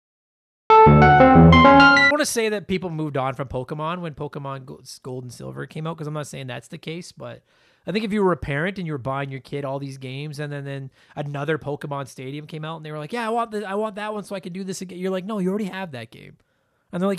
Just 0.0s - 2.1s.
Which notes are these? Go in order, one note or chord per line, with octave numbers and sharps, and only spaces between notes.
A4
D2
F#5
C4
E2
C6
C#4
F6
B6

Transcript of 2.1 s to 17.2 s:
want to say that people moved on from Pokemon when Pokemon Gold and Silver came out because I'm not saying that's the case, but I think if you were a parent and you were buying your kid all these games and then then another Pokemon Stadium came out and they were like, "Yeah, I want the, I want that one so I can do this again." You're like, "No, you already have that game." And they're like,